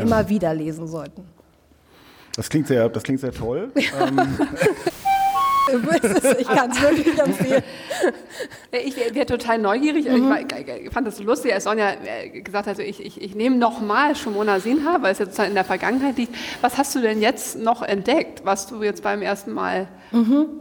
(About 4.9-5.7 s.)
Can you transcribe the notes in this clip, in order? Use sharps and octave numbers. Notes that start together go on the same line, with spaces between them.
G5
C#6